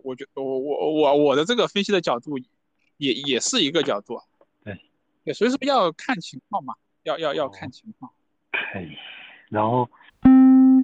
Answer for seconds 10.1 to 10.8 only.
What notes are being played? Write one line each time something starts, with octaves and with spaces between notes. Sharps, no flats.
C4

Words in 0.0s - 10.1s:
我觉我我我我的这个分析的角度，也也是一个角度。对，对，所以说要看情况嘛，要要要看情况。可以。然后